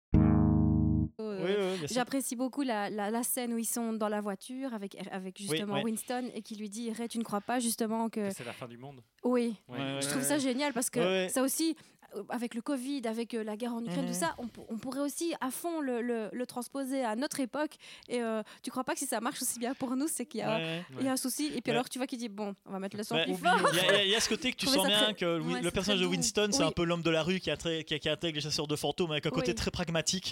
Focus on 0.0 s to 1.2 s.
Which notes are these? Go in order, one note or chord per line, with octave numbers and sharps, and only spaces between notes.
D#2 G#2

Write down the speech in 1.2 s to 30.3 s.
euh, oui, oui, bien sûr. J'apprécie beaucoup la, la- la scène où ils sont dans la voiture avec, avec justement. Winston et qui lui dit Ray, tu ne crois pas justement que. Que C'est la fin du monde. Oui, Ouais. Ouais, ouais. je trouve ça génial parce que Ouais, ouais. ça aussi, avec le Covid, avec euh, la guerre en Ukraine, Mhm. tout ça, on, pour- on pourrait aussi à fond le, le- le transposer à notre époque. Et euh, tu crois pas que si ça marche aussi bien pour nous, c'est qu'il y a. Ouais, ouais. Il y a un souci, et puis Ouais. alors tu vois qu'il dit Bon, on va mettre le son Ouais. plus Il fort. y, a- il y a- il y a ce côté que tu sens bien très- que le personnage de. Winston, c'est Oui. un peu l'homme de la rue qui, a très- qui, qui intègre les chasseurs de fantômes avec un côté Oui. très pragmatique.